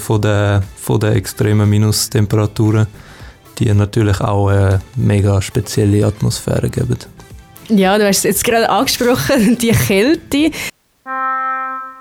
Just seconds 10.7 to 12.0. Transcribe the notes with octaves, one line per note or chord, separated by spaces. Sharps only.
C4